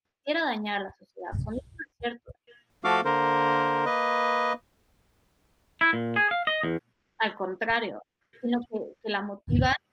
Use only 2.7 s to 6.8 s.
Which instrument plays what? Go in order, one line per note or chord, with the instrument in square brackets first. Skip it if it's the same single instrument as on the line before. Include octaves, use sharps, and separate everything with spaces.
[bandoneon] F3 A3 F#4 A4 F5 D6
D3 A#3 A#4 C5
A#3 B4 D#5
[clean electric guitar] E4
A#2
G#4
F5
D#5
E2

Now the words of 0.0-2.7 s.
quisiera dañar a la sociedad. Eso no es cierto